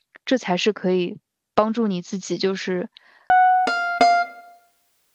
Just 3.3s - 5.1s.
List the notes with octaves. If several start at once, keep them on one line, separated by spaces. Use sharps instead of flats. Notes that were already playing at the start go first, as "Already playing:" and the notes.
Already playing: F#5
F5
F5